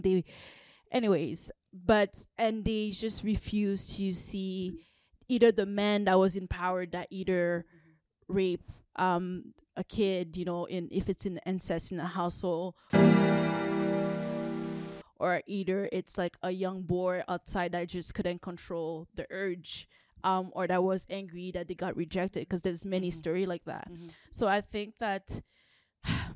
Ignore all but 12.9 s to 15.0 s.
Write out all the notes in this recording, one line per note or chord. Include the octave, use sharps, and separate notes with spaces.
E3 G3 A#3